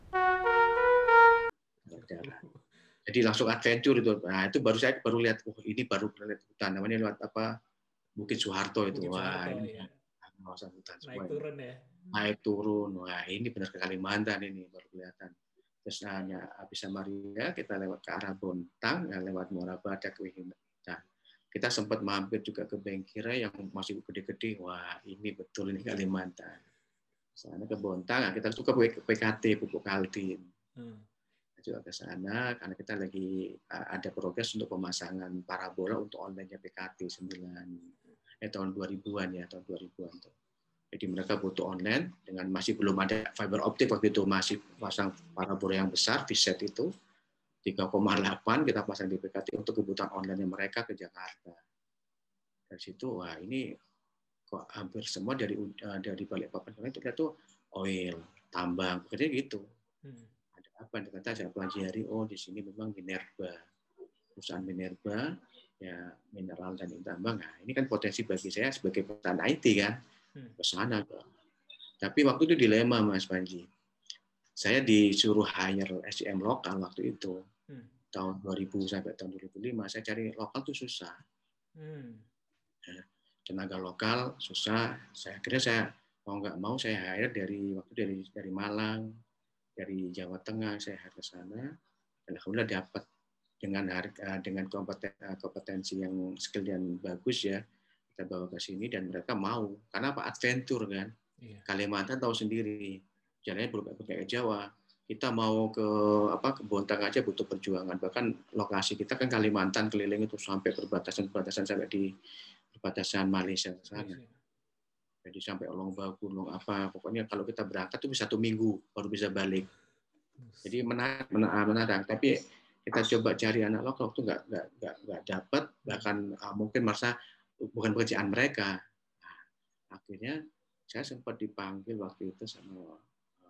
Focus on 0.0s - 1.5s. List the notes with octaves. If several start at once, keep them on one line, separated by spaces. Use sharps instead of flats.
F#4
A#4
B4
A#4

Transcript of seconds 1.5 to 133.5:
lewat darat. Jadi langsung adventure itu. Nah itu baru saya baru lihat oh ini baru lihat hutan. Namanya lewat apa? Bukit Soeharto itu. Bukit wah Soeharto, ini iya. kawasan hutan Naik semua turun ya. naik turun. Wah ini benar ke Kalimantan ini baru kelihatan. Terus hanya habis Samaria kita lewat ke arah Bontang ya, lewat Muara Badak Wihina. Kita sempat mampir juga ke Bengkira yang masih gede-gede wah ini betul ini Kalimantan sana ke Bontang kita tuh ke PKT Pupuk Kaltim Hmm. juga ke sana karena kita lagi ada progres untuk pemasangan parabola untuk online PKT 9 eh tahun 2000-an ya tahun 2000-an tuh. Jadi mereka butuh online dengan masih belum ada fiber optik waktu itu masih pasang parabola yang besar di set itu 3,8 kita pasang di PKT untuk kebutuhan online mereka ke Jakarta. Dari situ wah ini kok hampir semua dari uh, dari Balikpapan itu lihat tuh oil, tambang, bekerja gitu Hmm. ada apa ternyata saya pelajari oh di sini memang minerba perusahaan minerba ya mineral dan tambang nah ini kan potensi bagi saya sebagai perusahaan IT kan Hmm. ke sana tapi waktu itu dilema Mas Panji saya disuruh hire SDM lokal waktu itu. Hmm. tahun 2000 sampai tahun 2005 saya cari lokal tuh susah. Hmm. tenaga lokal susah. Saya kira saya mau nggak mau saya hire dari waktu dari dari Malang dari Jawa Tengah saya hire ke sana. Dan alhamdulillah dapat dengan harga dengan kompeten, kompetensi yang skill yang bagus ya kita bawa ke sini dan mereka mau. Karena apa? Adventure kan? Iya. Kalimantan tahu sendiri jalannya belum kayak Jawa kita mau ke apa ke Bontang aja butuh perjuangan bahkan lokasi kita kan Kalimantan keliling itu sampai perbatasan perbatasan sampai di perbatasan Malaysia sana jadi sampai Long Bagu, Long apa, pokoknya kalau kita berangkat itu bisa satu minggu baru bisa balik. Jadi menarik, menarik, menarik. Tapi kita coba cari anak lokal waktu nggak nggak nggak nggak dapat, bahkan uh, mungkin merasa bukan pekerjaan mereka. Nah, akhirnya saya sempat dipanggil waktu itu sama